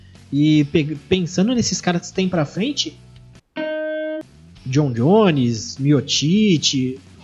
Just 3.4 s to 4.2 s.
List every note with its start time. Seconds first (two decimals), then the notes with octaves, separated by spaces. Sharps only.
3.57 D#4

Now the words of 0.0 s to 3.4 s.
E pensando nesses caras que tem pra frente,